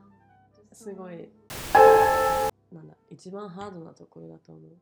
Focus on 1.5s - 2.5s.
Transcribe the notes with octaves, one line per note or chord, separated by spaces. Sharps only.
A4 C5 G#5